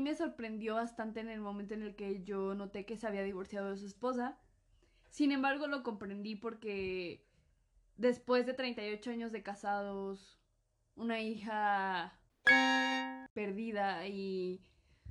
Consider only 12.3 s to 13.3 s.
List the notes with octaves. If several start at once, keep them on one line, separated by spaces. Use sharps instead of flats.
C4 A#5 G#6 C#7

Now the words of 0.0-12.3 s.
me sorprendió bastante en el momento en el que yo noté que se había divorciado de su esposa. Sin embargo, lo comprendí porque después de 38 años de casados, una hija